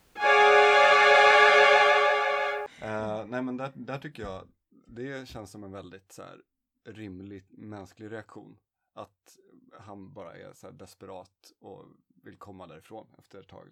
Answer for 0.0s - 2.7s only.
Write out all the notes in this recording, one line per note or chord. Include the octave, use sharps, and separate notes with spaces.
G#4 C#5 D5 F5 F#5 G#5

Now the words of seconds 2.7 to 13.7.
Eh, nej men där, där tycker jag, det känns som en väldigt så här, rimlig mänsklig reaktion. Att han bara är så här desperat och vill komma därifrån efter ett tag.